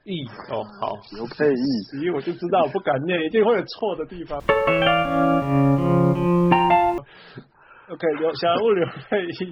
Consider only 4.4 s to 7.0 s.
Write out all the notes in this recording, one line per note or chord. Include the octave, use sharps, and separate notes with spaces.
A4 C#5
E3 C#5 E5
G5
D5 F5
C#4
C#3
F3
F3
F4 G5 A#5
F5 A5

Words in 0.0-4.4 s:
义哦，好，刘佩义，因为我就知道我不敢念，一定会有错的地方。